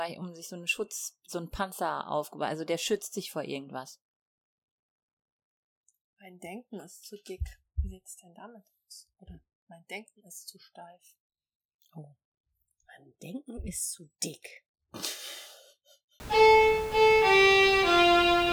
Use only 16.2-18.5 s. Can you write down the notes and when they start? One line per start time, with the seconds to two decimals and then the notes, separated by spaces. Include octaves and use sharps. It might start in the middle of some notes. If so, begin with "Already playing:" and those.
16.31 A4
16.93 A4
17.23 G4
17.85 F4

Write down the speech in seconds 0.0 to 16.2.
weich, um sich so einen Schutz, so einen Panzer aufgebaut. Also der schützt sich vor irgendwas. Mein Denken ist zu dick. Wie sieht's denn damit aus? Oder mein Denken ist zu steif. Oh. Mein Denken ist zu dick.